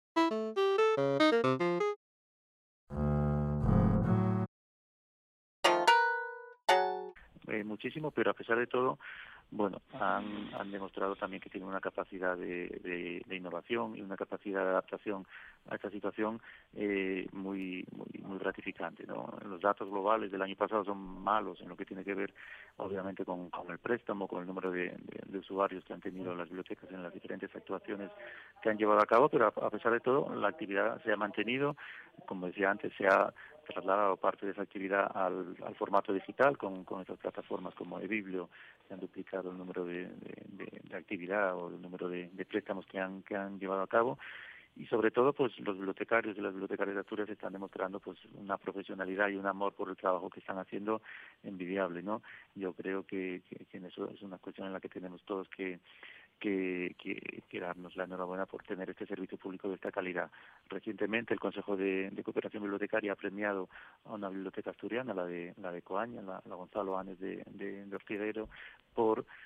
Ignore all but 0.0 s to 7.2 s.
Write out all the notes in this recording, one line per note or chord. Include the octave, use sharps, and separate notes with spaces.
E4
A3
G4
A4
C#3
D#4
A#3
C3
F3
G#4
D2
F1 G#2
A2 F#3
D#3 F3 A3 F4
A#4 B4
F#3 G#4 F#5 A5